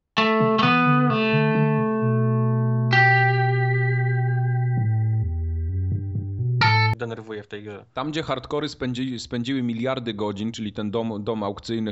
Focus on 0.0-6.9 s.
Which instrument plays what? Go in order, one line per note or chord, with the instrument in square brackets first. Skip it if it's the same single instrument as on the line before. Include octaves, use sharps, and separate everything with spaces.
[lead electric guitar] A3
[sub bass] C3
[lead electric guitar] A3
[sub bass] E3 [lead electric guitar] B3
[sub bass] D3
[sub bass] C3 [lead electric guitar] A3
[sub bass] D3
D3
C3
B2
[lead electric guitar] G4
[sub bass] A2
E2
F#2
G2
G2
B2
[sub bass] A2 [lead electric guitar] A4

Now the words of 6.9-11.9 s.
denerwuje w tej grze. Tam, gdzie hardkory spędzi, spędziły miliardy godzin, czyli ten dom, dom aukcyjny,